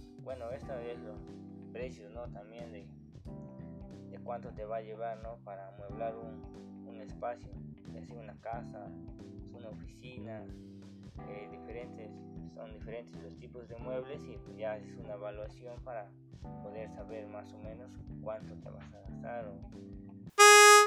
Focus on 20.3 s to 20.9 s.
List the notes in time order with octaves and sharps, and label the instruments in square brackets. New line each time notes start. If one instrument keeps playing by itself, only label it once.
[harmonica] G#4